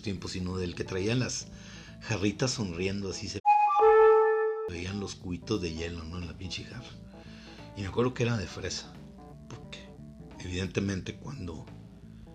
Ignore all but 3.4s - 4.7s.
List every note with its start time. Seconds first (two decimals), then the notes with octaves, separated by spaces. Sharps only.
3.45 G#5
3.57 G#5
3.68 D6
3.80 A4